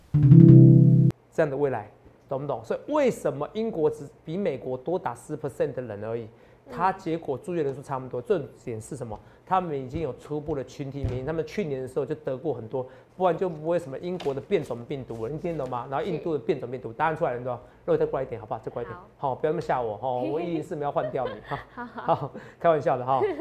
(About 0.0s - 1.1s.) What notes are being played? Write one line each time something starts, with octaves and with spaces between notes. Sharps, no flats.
D3
C3
E3
G3
C3